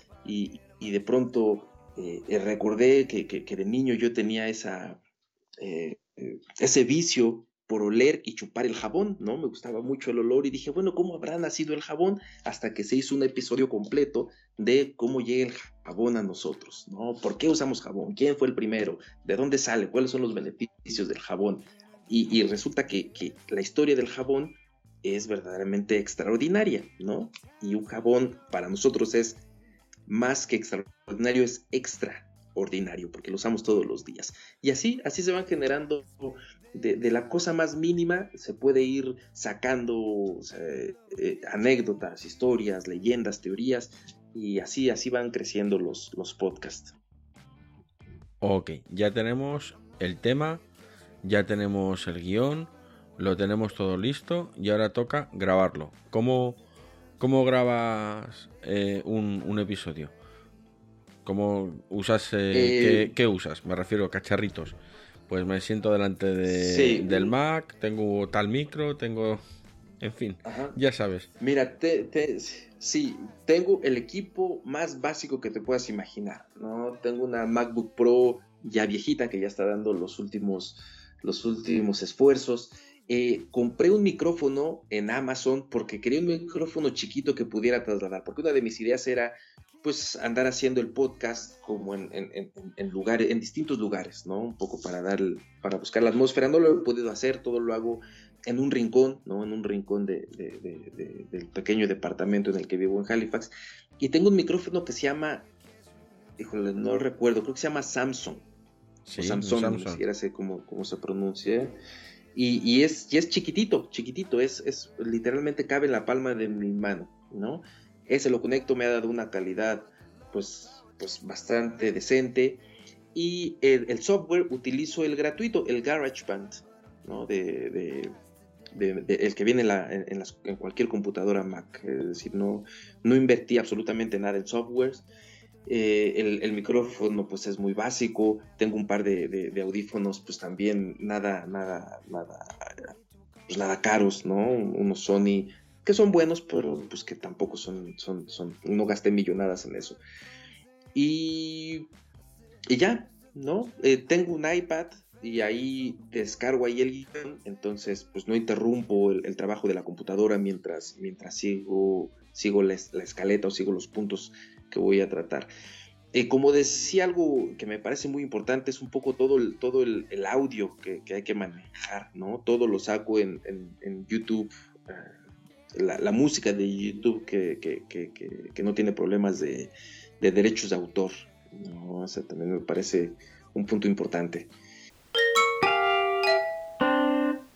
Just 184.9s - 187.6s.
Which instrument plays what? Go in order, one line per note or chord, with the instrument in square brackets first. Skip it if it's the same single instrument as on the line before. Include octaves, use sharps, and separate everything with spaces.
[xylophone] A#4 C#5 A#6
C#6 E6 C#7
[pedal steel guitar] G4 F5 [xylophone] G#5
[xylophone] E5 G#5
[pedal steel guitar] C4 D4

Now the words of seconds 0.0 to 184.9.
y, de pronto eh, eh, recordé que, de niño yo tenía esa, eh, ese vicio por oler y chupar el jabón, ¿no? Me gustaba mucho el olor y dije, bueno, ¿cómo habrá nacido el jabón? Hasta que se hizo un episodio completo de cómo llega el jabón a nosotros, ¿no? ¿Por qué usamos jabón? ¿Quién fue el primero? ¿De dónde sale? ¿Cuáles son los beneficios del jabón? Y, resulta que, que, la historia del jabón es verdaderamente extraordinaria, ¿no? Y un jabón para nosotros es más que extraordinario, es extraordinario, porque lo usamos todos los días. Y así, así se van generando, de, la cosa más mínima se puede ir sacando eh, anécdotas, historias, leyendas, teorías, y así, así van creciendo los, los podcasts. Ok, ya tenemos el tema, ya tenemos el guion, lo tenemos todo listo y ahora toca grabarlo. ¿Cómo, cómo grabas eh, un, episodio? ¿Cómo usas? Eh, eh, ¿qué, usas? Me refiero a cacharritos. Pues me siento delante de, del Mac, tengo tal micro, tengo. En fin, ya sabes. Mira, sí, tengo el equipo más básico que te puedas imaginar. ¿no? Tengo una MacBook Pro ya viejita que ya está dando los últimos, los últimos esfuerzos. Eh, compré un micrófono en Amazon porque quería un micrófono chiquito que pudiera trasladar, porque una de mis ideas era pues andar haciendo el podcast como en, lugares, en distintos lugares, ¿no? Un poco para dar, para buscar la atmósfera. No lo he podido hacer, todo lo hago en un rincón, ¿no? En un rincón del pequeño departamento en el que vivo en Halifax. Y tengo un micrófono que se llama, híjole, no recuerdo, creo que se llama Samsung Sí, o un Samsung, Samsung. ni siquiera sé cómo, cómo se pronuncia. Y, y es, y es chiquitito, chiquitito, es, es literalmente cabe en la palma de mi mano, ¿no? Ese lo conecto, me ha dado una calidad pues, pues bastante decente. Y el, software utilizo el gratuito, el GarageBand, ¿no? De, de- el que viene en, la- en las- en cualquier computadora Mac. Es decir, no, no invertí absolutamente nada en softwares. Eh, el, micrófono pues es muy básico. Tengo un par de, audífonos pues también nada, nada, nada, pues nada caros, ¿no? Unos Sony que son buenos, pero pues que tampoco son, son, no gasté millonadas en eso. Y, y ya, ¿no? Eh, tengo un iPad y ahí descargo ahí el guion, entonces pues no interrumpo el, trabajo de la computadora mientras, mientras sigo, sigo la, la escaleta o sigo los puntos que voy a tratar. Eh, como decía algo que me parece muy importante es un poco todo el, todo el, el audio que, que hay que manejar, ¿no? Todo lo saco en, en- en YouTube, eh, la, la música de YouTube que, que- que- no tiene problemas de, de derechos de autor, ¿no? O sea, también me parece un punto importante.